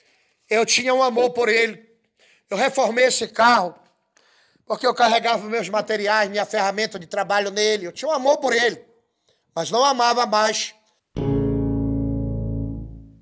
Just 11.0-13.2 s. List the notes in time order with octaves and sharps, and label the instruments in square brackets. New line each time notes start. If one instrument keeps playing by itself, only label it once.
[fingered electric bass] A1 C#3